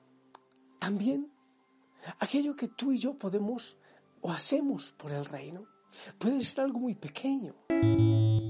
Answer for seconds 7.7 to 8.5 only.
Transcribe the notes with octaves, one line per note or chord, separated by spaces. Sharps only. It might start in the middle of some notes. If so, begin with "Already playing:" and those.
Already playing: C#4 E4
A2
A2